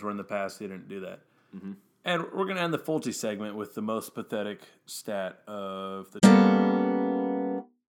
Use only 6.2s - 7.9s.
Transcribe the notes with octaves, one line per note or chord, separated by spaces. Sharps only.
G3 A#3 B3 C#4 A4